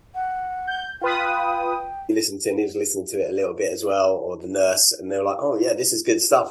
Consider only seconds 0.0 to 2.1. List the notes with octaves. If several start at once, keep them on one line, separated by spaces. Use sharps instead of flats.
F#5
G6
F4 B4 G5 D#6